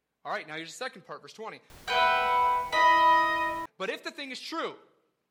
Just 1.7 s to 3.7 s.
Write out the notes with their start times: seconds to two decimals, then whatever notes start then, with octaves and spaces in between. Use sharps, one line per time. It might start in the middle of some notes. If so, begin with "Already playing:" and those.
1.88 B4 E5 F#5 G5
2.72 E4 D#5 B5